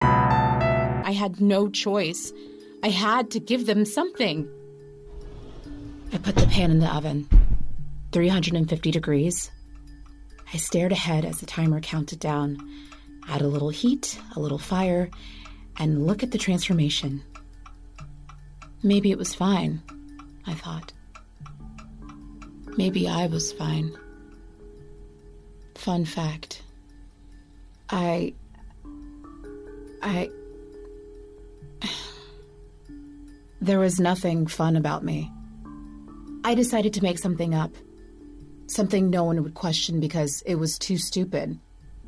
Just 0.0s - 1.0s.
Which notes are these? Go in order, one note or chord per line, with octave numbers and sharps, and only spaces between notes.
C#2 B2 F#3 B5
A5
E5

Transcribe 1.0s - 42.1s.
I had no choice. I had to give them something. I put the pan in the oven, 350 degrees. I stared ahead as the timer counted down. Add a little heat, a little fire, and look at the transformation. Maybe it was fine, I thought. Maybe I was fine. Fun fact I. I. There was nothing fun about me. I decided to make something up. Something no one would question because it was too stupid.